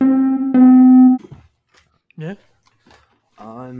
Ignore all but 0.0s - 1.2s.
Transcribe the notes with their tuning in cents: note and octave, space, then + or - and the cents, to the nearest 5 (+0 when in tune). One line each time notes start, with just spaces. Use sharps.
C4 +25
C4 -40